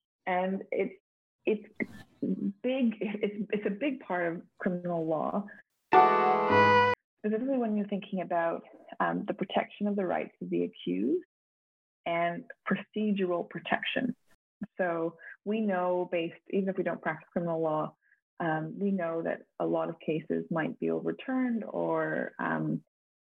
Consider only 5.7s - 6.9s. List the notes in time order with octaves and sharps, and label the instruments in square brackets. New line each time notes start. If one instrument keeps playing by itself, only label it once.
[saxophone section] E3 G#3 A3 [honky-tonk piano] F#4 F#5 [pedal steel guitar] A5 D6
[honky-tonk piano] G#2 [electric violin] B4